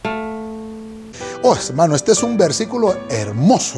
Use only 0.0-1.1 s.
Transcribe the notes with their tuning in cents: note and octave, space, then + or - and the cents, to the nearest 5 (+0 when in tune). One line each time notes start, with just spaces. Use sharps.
A3 +0 F5 +20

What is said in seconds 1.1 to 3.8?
oh, hermano, este es un versículo hermoso.